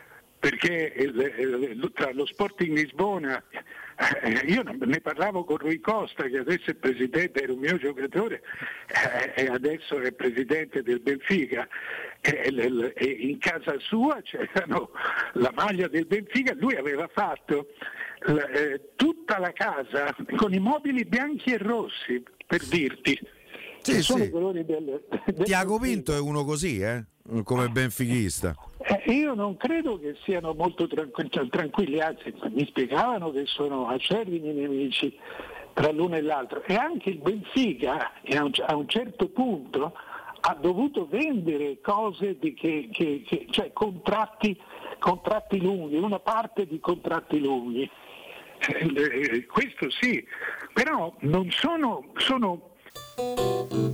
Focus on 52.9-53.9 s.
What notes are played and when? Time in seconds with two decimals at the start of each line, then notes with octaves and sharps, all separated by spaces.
52.96 D5
53.18 B3
53.37 B2 G3 B3 F4 F#4 A5
53.71 C2 A2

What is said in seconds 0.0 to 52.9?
perché il- il- tra lo Sporting Lisbona, eh, io ne parlavo con Rui Costa che adesso è presidente, era un mio giocatore eh, e adesso è presidente del Benfica e, l- e in casa sua c'erano la maglia del Benfica, lui aveva fatto eh, tutta la casa con i mobili bianchi e rossi, per dirti. Sì, sono sì. i colori del, del Tiago Pinto è uno così, eh? come benfichista. Eh, io non credo che siano molto tranqu- tranquilli, anzi mi spiegavano che sono acerrimi nemici tra l'uno e l'altro e anche il Benfica a, un, a un certo punto ha dovuto vendere cose di che, che- che- cioè contratti, contratti lunghi, una parte di contratti lunghi. Eh, eh, questo sì, però non sono, sono